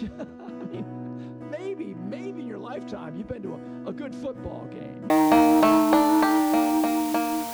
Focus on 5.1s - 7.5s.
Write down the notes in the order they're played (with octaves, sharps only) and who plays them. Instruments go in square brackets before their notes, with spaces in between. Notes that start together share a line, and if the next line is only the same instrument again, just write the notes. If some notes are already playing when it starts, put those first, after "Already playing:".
Already playing: [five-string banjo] D#3 [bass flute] D#4
[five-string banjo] A#3
A3
D4
G4
A#3
A#3
A#3